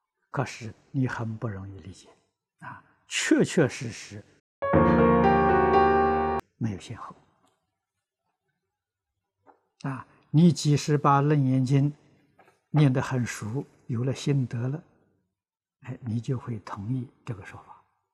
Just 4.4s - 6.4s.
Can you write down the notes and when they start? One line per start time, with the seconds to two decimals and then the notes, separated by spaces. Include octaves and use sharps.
4.62 C#5
4.73 D#2 D3 F3 A#3 A#4 C5
4.98 A#4 C5
5.24 G4
5.49 F#4
5.73 G4